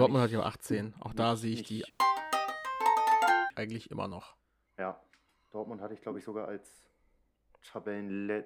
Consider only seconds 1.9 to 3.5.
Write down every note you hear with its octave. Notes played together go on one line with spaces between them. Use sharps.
G4 C6
D#4
G4 D#5
D#5
C5
A4
A#5
D#5
A5
A4
F5
F4 G5